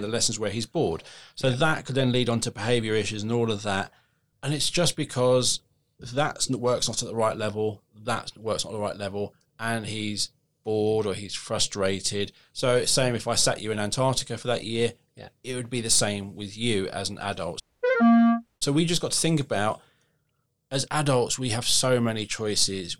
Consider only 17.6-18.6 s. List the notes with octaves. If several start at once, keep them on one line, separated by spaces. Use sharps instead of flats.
B4
C5
A#4
A#3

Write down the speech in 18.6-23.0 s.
So we just got to think about as adults, we have so many choices.